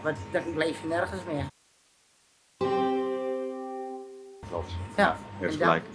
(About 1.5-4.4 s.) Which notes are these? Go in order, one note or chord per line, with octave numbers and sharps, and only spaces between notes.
C4 G4 C5